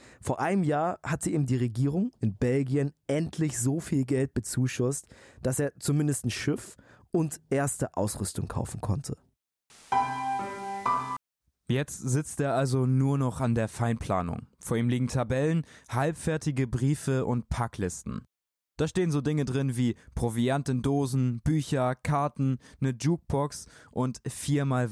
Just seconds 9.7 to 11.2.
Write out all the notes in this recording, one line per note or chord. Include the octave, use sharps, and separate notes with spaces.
C3 G5 B5
G3
C3 B5 D6